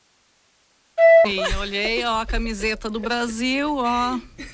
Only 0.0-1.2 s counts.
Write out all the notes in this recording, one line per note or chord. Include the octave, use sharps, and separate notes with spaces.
E5